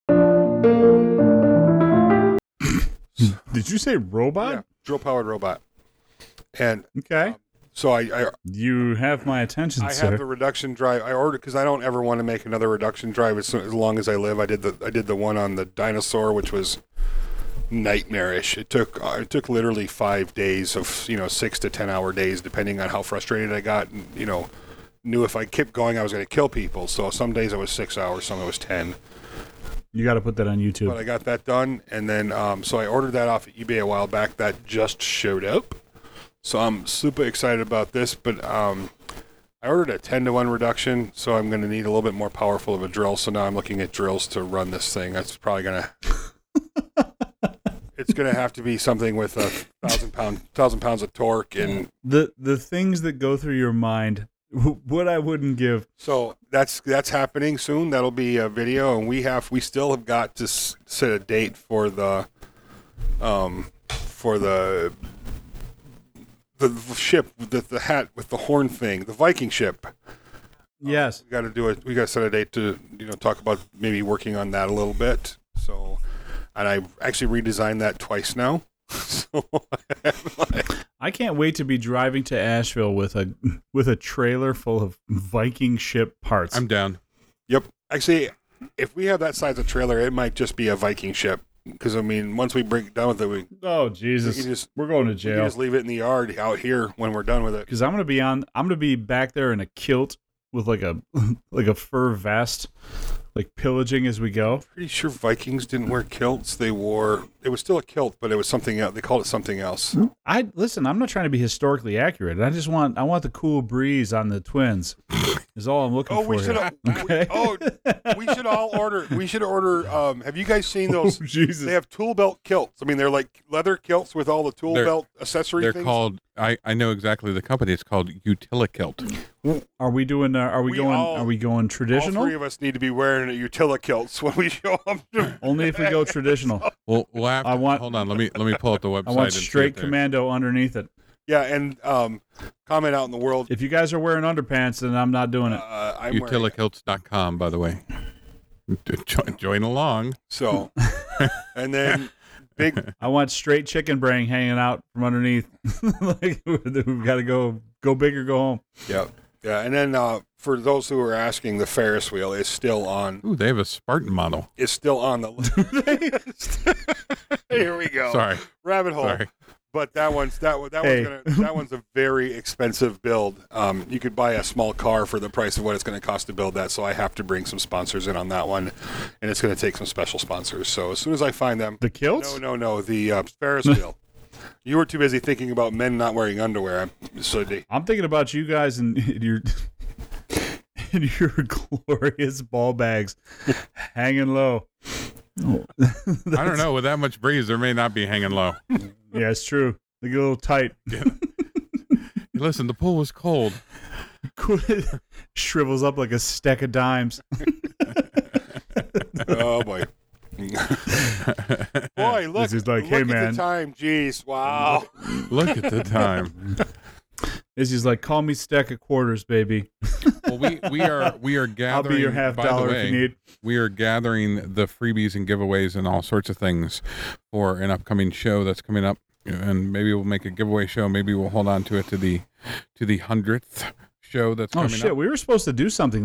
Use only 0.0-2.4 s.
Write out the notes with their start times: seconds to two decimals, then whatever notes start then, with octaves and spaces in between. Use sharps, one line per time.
0.09 F3 D4
0.45 A#2
0.64 A#3
0.82 F3 A#3
1.18 A2 D4
1.42 D4
1.55 E3
1.67 E4
1.80 E4
1.91 A2 F4
2.10 G4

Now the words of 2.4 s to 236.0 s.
Did you say robot? Yeah, drill powered robot. And Okay. So I, I you have my attention, I sir. have the reduction drive. I ordered because I don't ever want to make another reduction drive as, as long as I live. I did the I did the one on the dinosaur, which was nightmarish. It took uh, it took literally five days of you know six to ten hour days, depending on how frustrated I got. And, you know, knew if I kept going, I was going to kill people. So some days it was six hours, some it was ten. you got to put that on YouTube. But I got that done, and then um, so I ordered that off of eBay a while back. That just showed up, so I'm super excited about this. But um, I ordered a ten to one reduction, so I'm going to need a little bit more powerful of a drill. So now I'm looking at drills to run this thing. That's probably going to. it's going to have to be something with a thousand pound, thousand pounds of torque, and the the things that go through your mind, what I wouldn't give. so that's that's happening soon. That'll be a video, and we have we still have got to set a date for the um for the the ship the the hat with the horn thing, the Viking ship. Uh, yes. We got to do it. We got to set a date to you know talk about maybe working on that a little bit. So, and I actually redesigned that twice now. so I can't wait to be driving to Asheville with a with a trailer full of Viking ship parts. I'm down. Yep. Actually, if we have that size of trailer, it might just be a Viking ship. Because I mean, once we break done with it, we, oh Jesus, can just we're going to we jail just leave it in the yard out here when we're done with it. because I'm gonna be on. I'm gonna be back there in a kilt with like a like a fur vest, like pillaging as we go. Pretty sure Vikings didn't wear kilts. They wore it was still a kilt, but it was something else. They called it something else. I listen. I'm not trying to be historically accurate. I just want I want the cool breeze on the twins. Is all I'm looking Oh, for. we should. here. Okay. oh, we should all order. We should order. Um, have you guys seen those? Oh, Jesus. They have tool belt kilts. I mean, they're like leather kilts with all the tool They're- belt accessory They're things. called. I, I know exactly the company. It's called Utilikilt. Are we doing? Uh, are we, We going? all- are we going traditional? all traditional? three of us need to be wearing a Utilikilts when we show up. Only if we go traditional. Well, we'll have to, I want- hold on. Let me let me pull up the website. I want and see if straight there's- commando underneath it. yeah, and um, comment out in the world. If you guys are wearing underpants, then I'm not doing it. Uh, I'm wearing it. Utilikilts.com, by the way. Join, join along. So, and then big I want straight chicken brain hanging out from underneath. like we've got to go go big or go home. Yep. yeah, and then uh, for those who are asking, the Ferris wheel is still on. Ooh, they have a Spartan model. Is still on the list. Here we go. Sorry, rabbit hole. sorry. But that one's that one- that Hey. one's gonna, that one's a very expensive build. Um, you could buy a small car for the price of what it's going to cost to build that. So I have to bring some sponsors in on that one, and it's going to take some special sponsors. So as soon as I find them, The kilts? no, no, no, the uh, Ferris wheel. You were too busy thinking about men not wearing underwear. So they, I'm thinking about you guys and your in your glorious ball bags hanging low. Oh. I don't know. With that much breeze, there may not be hanging low. Yeah, it's true. They get a little tight. Listen, the pool was cold. Shrivels up like a stack of dimes. oh boy. Boy, look! This is like, look "Hey, at man." the time. Jeez, wow. Look at the time. Izzy's like, call me stack of quarters, baby. Well, we we are we are gathering. I'll be your half dollar way, if you need. we are gathering the freebies and giveaways and all sorts of things for an upcoming show that's coming up and maybe we'll make a giveaway show maybe we'll hold on to it to the to the hundredth show that's Oh coming shit, up we were supposed to do something